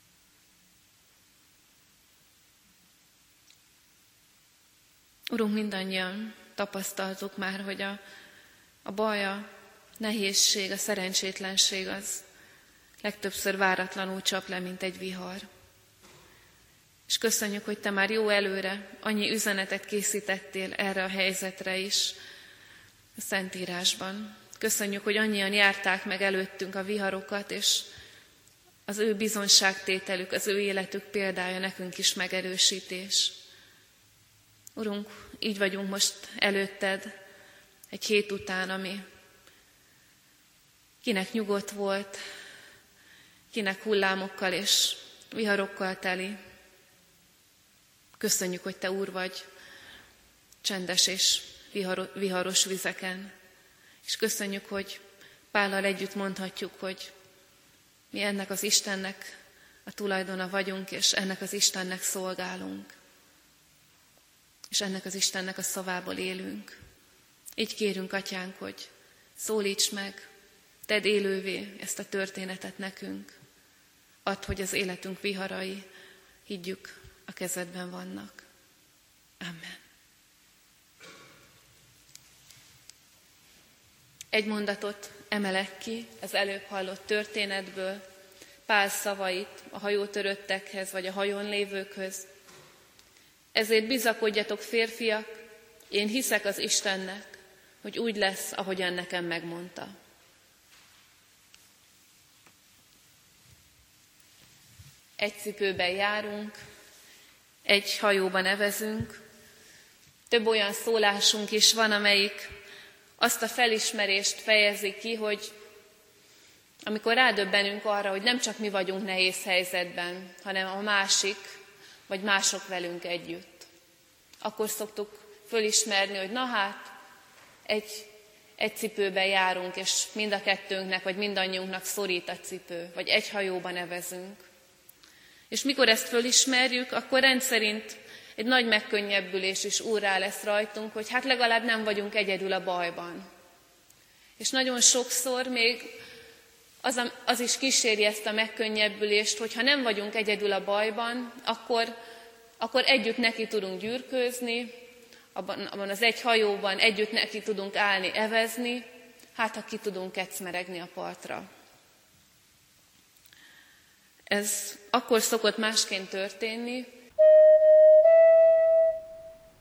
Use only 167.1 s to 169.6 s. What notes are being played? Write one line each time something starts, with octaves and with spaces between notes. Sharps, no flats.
D#5
D#5
E5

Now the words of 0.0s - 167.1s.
Urunk, mindannyian tapasztaltuk már, hogy a, a baj, a nehézség, a szerencsétlenség az legtöbbször váratlanul csap le, mint egy vihar. És köszönjük, hogy Te már jó előre annyi üzenetet készítettél erre a helyzetre is a Szentírásban. Köszönjük, hogy annyian járták meg előttünk a viharokat, és az ő bizonságtételük, az ő életük példája nekünk is megerősítés. Urunk, így vagyunk most előtted egy hét után, ami kinek nyugodt volt, kinek hullámokkal és viharokkal teli. Köszönjük, hogy Te Úr vagy csendes és viharos vizeken. És köszönjük, hogy Pállal együtt mondhatjuk, hogy mi ennek az Istennek a tulajdona vagyunk, és ennek az Istennek szolgálunk és ennek az Istennek a szavából élünk. Így kérünk, Atyánk, hogy szólíts meg, tedd élővé ezt a történetet nekünk. Add, hogy az életünk viharai, higgyük, a kezedben vannak. Amen. Egy mondatot emelek ki az előbb hallott történetből, Pál szavait a hajótöröttekhez vagy a hajón lévőkhöz, ezért bizakodjatok férfiak, én hiszek az Istennek, hogy úgy lesz, ahogyan nekem megmondta. Egy cipőben járunk, egy hajóban evezünk, több olyan szólásunk is van, amelyik azt a felismerést fejezi ki, hogy amikor rádöbbenünk arra, hogy nem csak mi vagyunk nehéz helyzetben, hanem a másik, vagy mások velünk együtt. Akkor szoktuk fölismerni, hogy na hát, egy, egy cipőben járunk, és mind a kettőnknek, vagy mindannyiunknak szorít a cipő, vagy egy hajóban nevezünk. És mikor ezt fölismerjük, akkor rendszerint egy nagy megkönnyebbülés is úrrá lesz rajtunk, hogy hát legalább nem vagyunk egyedül a bajban. És nagyon sokszor még az, az is kíséri ezt a megkönnyebbülést, hogy ha nem vagyunk egyedül a bajban, akkor, akkor együtt neki tudunk gyűrkőzni, abban, abban az egy hajóban együtt neki tudunk állni, evezni, hát ha ki tudunk kecmeregni a partra. Ez akkor szokott másként történni,